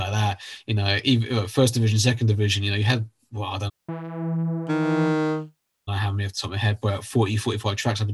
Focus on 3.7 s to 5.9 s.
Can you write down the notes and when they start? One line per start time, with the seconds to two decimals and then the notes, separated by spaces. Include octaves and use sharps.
3.88 E3
4.68 D#3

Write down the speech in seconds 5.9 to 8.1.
know how many off the top of my head, but 40, 45 tracks up and